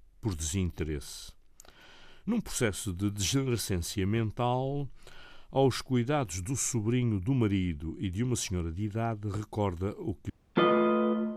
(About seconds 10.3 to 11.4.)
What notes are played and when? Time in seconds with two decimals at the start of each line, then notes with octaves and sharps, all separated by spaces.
10.57 A3 F4 B4 D#5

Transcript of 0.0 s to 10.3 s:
por desinteresse. Num processo de degenerescência mental, aos cuidados do sobrinho do marido e de uma senhora de idade, recorda o que